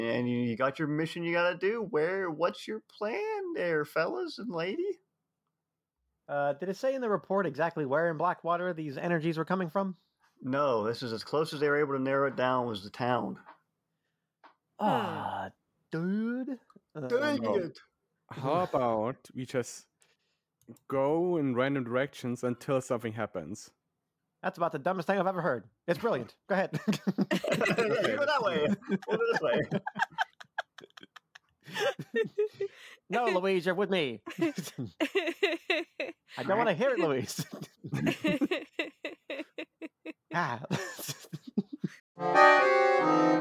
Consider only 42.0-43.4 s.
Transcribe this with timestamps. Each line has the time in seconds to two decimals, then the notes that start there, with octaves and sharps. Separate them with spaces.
42.18 D3 F3
42.34 D4 F#4 D5 D#5 G5 G#5
42.58 C4 F#4 G4 C5 C#5
43.00 D3 E3 F3 C4 D#4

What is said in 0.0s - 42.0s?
and you got your mission you got to do. Where? What's your plan, there, fellas and lady? Uh, did it say in the report exactly where in Blackwater these energies were coming from? No, this is as close as they were able to narrow it down was the town. Ah, dude. Uh, Dang no. it! How about we just go in random directions until something happens? That's about the dumbest thing I've ever heard. It's brilliant. Go ahead. yeah, you go that way. We'll go this way. no, Louise, you're with me. I don't want to hear it, Louise. ah.